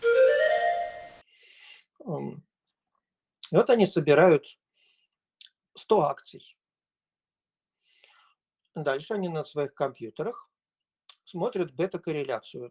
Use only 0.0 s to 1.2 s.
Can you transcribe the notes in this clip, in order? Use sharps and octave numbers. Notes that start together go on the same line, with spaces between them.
A#4
C5
D5
D#5
F5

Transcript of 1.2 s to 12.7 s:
И вот они собирают 100 акций. Дальше они на своих компьютерах смотрят бета-корреляцию.